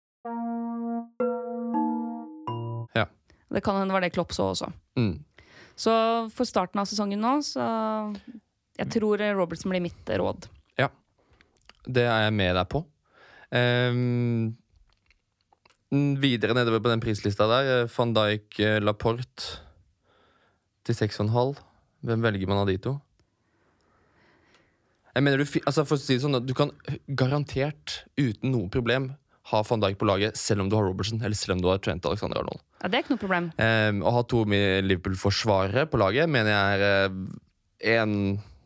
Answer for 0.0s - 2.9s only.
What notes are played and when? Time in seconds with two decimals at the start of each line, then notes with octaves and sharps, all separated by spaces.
0.25 A#3
1.20 A#3 B4
1.74 D#4
2.47 A#2 B5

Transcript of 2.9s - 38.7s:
Ja. Det kan hende var det Klopp så også. Mm. Så for starten av sesongen nå, så Jeg tror Robertson blir mitt råd. ja. Det er jeg med deg på. Mm, videre nedover på den prislista der, eh, van Dijk eh, Laporte til 6,5. Hvem velger man av de to? Jeg mener du, altså for å si det sånn, du kan garantert uten noe problem ha van Dijk på laget selv om du har Robertson eller selv om du har Trent Alexander Arnold. Ja, Det er ikke noe problem. Um, å ha to Liverpool-forsvarere på laget mener jeg er eh, en